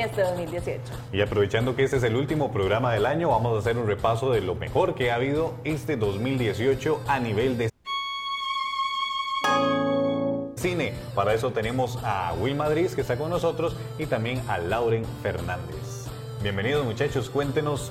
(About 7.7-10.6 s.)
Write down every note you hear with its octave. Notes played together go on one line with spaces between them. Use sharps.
C#6
E2 A2 C#4 G#4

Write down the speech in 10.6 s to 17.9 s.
cine. Para eso tenemos a Will Madrid que está con nosotros y también a Lauren Fernández. Bienvenidos muchachos, cuéntenos